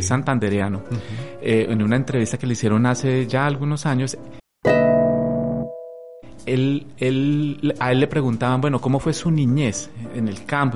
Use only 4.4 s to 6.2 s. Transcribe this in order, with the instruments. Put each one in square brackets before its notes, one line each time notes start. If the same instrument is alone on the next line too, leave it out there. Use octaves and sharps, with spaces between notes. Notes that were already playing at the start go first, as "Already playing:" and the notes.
[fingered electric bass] B1 D3 A#3 [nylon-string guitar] B4 D#5 E5